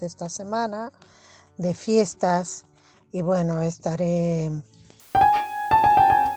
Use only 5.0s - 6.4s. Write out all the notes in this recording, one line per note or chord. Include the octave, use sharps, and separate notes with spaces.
G5
G#5
A5
G#5
G5
G#5